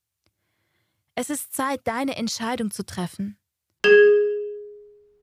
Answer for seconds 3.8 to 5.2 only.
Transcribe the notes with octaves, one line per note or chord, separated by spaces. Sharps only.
G#4 G#6 E7 G7